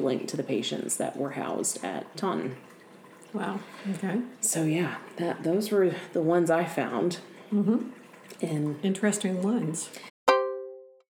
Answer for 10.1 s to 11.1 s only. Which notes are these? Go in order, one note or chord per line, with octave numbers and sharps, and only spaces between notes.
G4 C5